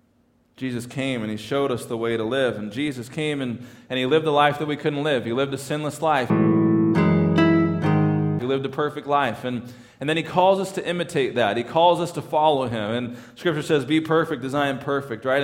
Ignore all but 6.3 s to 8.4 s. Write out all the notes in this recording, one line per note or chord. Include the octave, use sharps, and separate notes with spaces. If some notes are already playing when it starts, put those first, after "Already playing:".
Already playing: B1 A2 E3 G#3
F#2 E3 G#3
E4
G#2 D#3 G#3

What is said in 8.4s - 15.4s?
He lived a perfect life. And, and then he calls us to imitate that. He calls us to follow him. And scripture says, Be perfect as I am perfect, right?